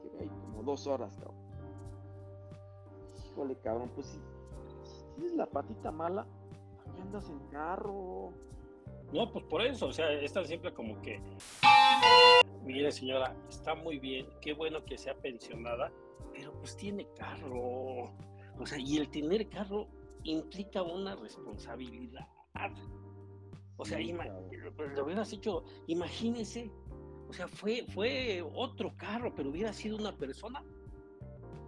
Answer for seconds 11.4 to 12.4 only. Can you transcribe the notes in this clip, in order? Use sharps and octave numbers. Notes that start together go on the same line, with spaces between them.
C4 G#5 A5 D6
B4 F5 A5 B5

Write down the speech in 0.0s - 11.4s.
qué, hay como dos horas, cabrón. Híjole, cabrón, pues si, si tienes la patita mala, ¿para qué andas en carro? No, pues por eso, o sea, están siempre como que,